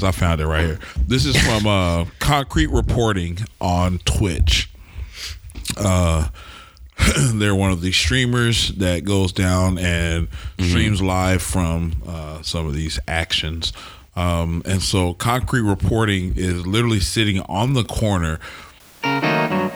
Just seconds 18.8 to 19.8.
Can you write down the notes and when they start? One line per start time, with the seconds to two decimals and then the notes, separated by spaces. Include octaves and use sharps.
19.04 C#3 A#4
19.22 D#3 F#3 A3 A#3 D#4
19.50 G2 F#3